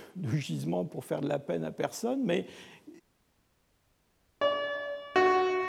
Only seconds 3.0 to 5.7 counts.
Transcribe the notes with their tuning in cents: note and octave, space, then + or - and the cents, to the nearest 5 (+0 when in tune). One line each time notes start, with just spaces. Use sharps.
D5 -40
F#4 +0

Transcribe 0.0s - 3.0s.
de gisements pour faire de la peine à personne, mais